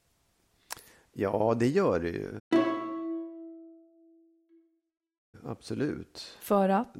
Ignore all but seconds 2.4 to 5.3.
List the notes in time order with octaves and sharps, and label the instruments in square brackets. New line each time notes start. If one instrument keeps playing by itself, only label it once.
[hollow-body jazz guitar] E4 C#5